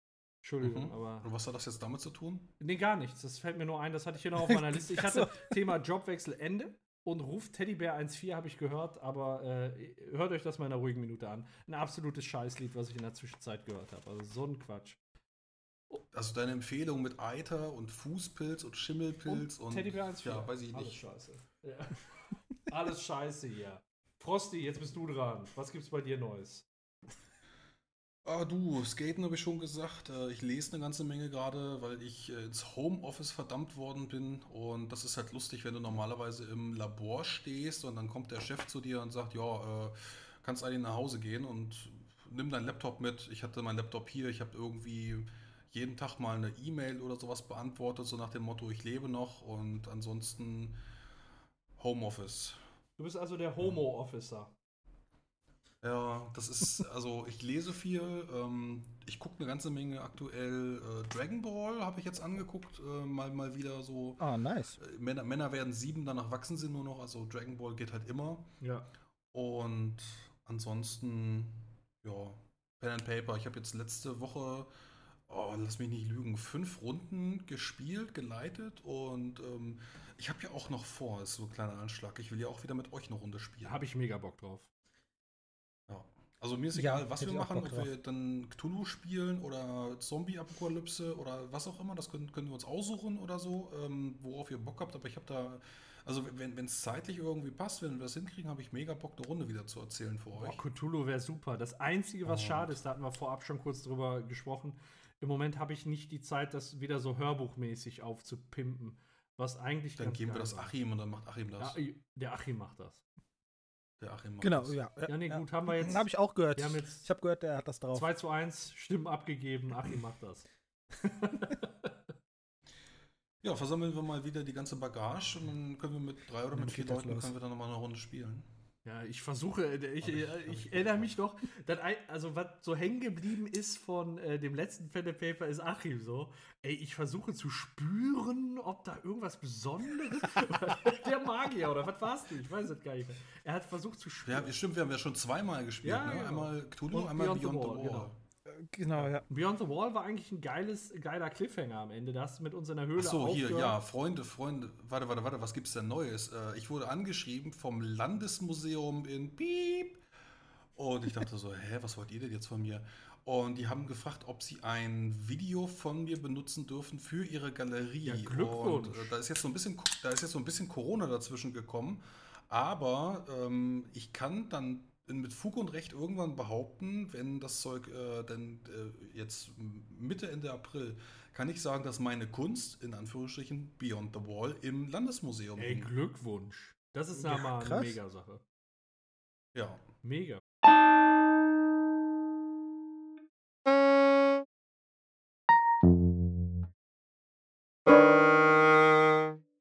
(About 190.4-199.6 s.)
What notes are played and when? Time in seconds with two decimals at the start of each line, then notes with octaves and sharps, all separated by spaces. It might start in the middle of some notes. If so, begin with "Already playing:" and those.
190.64 D#4 A5
193.67 C#4
195.49 A#5
195.83 F2
197.87 D#3 D4 B4 C#5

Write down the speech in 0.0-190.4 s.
Entschuldigung, Mhm. aber. Und was hat das jetzt damit zu tun? Nee, gar nichts. Das fällt mir nur ein. Das hatte ich hier noch auf meiner Liste. Ich hatte Thema Jobwechsel Ende und Ruf Teddybär 1.4 habe ich gehört, aber äh, hört euch das mal in einer ruhigen Minute an. Ein absolutes Scheißlied, was ich in der Zwischenzeit gehört habe. Also so ein Quatsch. Also deine Empfehlung mit Eiter und Fußpilz und Schimmelpilz und, Teddybär 1.4. ja, weiß ich Alles nicht. scheiße. Alles scheiße hier. Frosty, jetzt bist du dran. Was gibt's bei dir Neues? Ah, du, Skaten habe ich schon gesagt. Äh, Ich lese eine ganze Menge gerade, weil ich äh, ins Homeoffice verdammt worden bin. Und das ist halt lustig, wenn du normalerweise im Labor stehst und dann kommt der Chef zu dir und sagt, ja, äh, kannst eigentlich nach Hause gehen und nimm deinen Laptop mit. Ich hatte meinen Laptop hier, ich habe irgendwie jeden Tag mal eine E-Mail oder sowas beantwortet, so nach dem Motto, ich lebe noch und ansonsten Homeoffice. Du bist also der Homo-Officer. Ja, das ist, also ich lese viel, ähm, ich gucke eine ganze Menge aktuell. Äh, Dragon Ball habe ich jetzt angeguckt, äh, mal, mal wieder so. Ah, nice. Äh, Männer, Männer werden sieben, danach wachsen sie nur noch, also Dragon Ball geht halt immer. Ja. Und ansonsten, ja, Pen and Paper. Ich habe jetzt letzte Woche, oh, lass mich nicht lügen, fünf Runden gespielt, geleitet und ähm, ich habe ja auch noch vor, ist so ein kleiner Anschlag. Ich will ja auch wieder mit euch eine Runde spielen. Da habe ich mega Bock drauf. Ja. Also mir ist Ja, egal, was hätte wir machen, ob wir dann Cthulhu spielen oder Zombie-Apokalypse oder was auch immer, das können, können wir uns aussuchen oder so, ähm, worauf ihr Bock habt. Aber ich habe da, also wenn es zeitlich irgendwie passt, wenn wir das hinkriegen, habe ich mega Bock, eine Runde wieder zu erzählen für Boah, euch. Cthulhu wäre super. Das Einzige, was Und- schade ist, da hatten wir vorab schon kurz drüber gesprochen, im Moment habe ich nicht die Zeit, das wieder so hörbuchmäßig aufzupimpen. Was eigentlich Dann geben wir das. Achim und dann macht Achim das. Ja, der Achim macht das. Der Achim macht Genau, das. ja. Ja, nee, gut, haben wir jetzt. Habe ich auch gehört. Wir haben jetzt ich habe gehört, der hat das drauf. 2 zu 1 Stimmen abgegeben. Achim macht das. Ja, versammeln wir mal wieder die ganze Bagage und dann können wir mit drei oder mit vier Leuten los. können wir dann nochmal eine Runde spielen. Ja, ich versuche, äh, ich, Aber ich- ich, erinnere mich noch, dass ein, also was so hängen geblieben ist von äh, dem letzten Pen and Paper ist Achim so. Ey, ich versuche zu spüren, ob da irgendwas Besonderes. der Magier oder was war's du? Ich weiß es gar nicht mehr. Er hat versucht zu spüren. Ja, stimmt, wir haben ja schon zweimal gespielt. Ja, ne? genau. Einmal Cthulhu, einmal Beyond Beyond, the Wall. Genau. Ja. Beyond the Wall war eigentlich ein geiles, geiler Cliffhanger am Ende. Da hast du mit uns in der Höhle Ach so, hier, ja, Freunde, Freunde, warte, warte, warte, was gibt's denn Neues? Äh, ich wurde angeschrieben vom Landesmuseum in Piep. Und ich dachte so, hä, was wollt ihr denn jetzt von mir? Und die haben gefragt, ob sie ein Video von mir benutzen dürfen für ihre Galerie. Ja, Glückwunsch. Und äh, da ist jetzt so ein bisschen, da ist jetzt so ein bisschen Corona dazwischen gekommen. Aber ähm, ich kann dann mit Fug und Recht irgendwann behaupten, wenn das Zeug äh, dann äh, jetzt Mitte, Ende April, kann ich sagen, dass meine Kunst, in Anführungsstrichen, Beyond the Wall, im Landesmuseum Ey, hängt. Glückwunsch. Das ist Ja, mal krass. eine Mega-Sache. Ja, Mega.